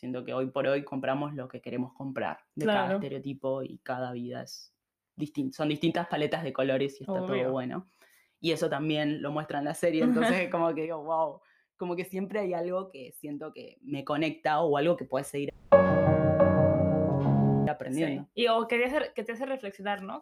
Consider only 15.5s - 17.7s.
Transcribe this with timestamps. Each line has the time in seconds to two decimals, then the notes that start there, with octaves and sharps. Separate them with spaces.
15.72 F#2 C#5
15.89 D#3
16.06 D#3
16.23 D#3
16.40 F#2 C#5
16.57 D#3
16.74 F#2
16.91 D#3
17.08 C#3
17.25 C#2
17.42 C#3